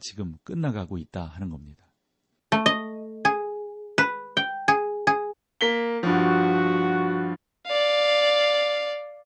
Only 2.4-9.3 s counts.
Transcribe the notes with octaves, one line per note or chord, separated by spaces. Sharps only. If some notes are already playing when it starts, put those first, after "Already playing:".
A3
D#5
G#4
B4
G5
G#4
G#4
A#3 B6 G7
G2 F3 F#4
D5 F5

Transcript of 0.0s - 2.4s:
지금 끝나가고 있다 하는 겁니다.